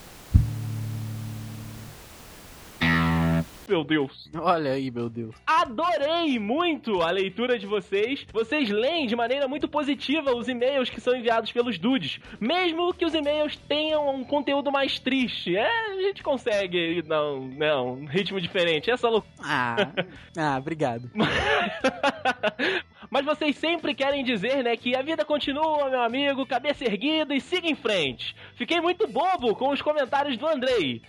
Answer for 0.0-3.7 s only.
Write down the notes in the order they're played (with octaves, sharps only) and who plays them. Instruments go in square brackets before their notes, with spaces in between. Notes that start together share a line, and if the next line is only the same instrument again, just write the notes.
[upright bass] A2 D3
[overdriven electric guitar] E2